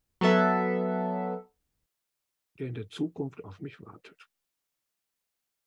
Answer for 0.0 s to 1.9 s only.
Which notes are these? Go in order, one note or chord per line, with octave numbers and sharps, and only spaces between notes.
F#3 B3 A4 E5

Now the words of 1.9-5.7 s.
der in der Zukunft auf mich wartet.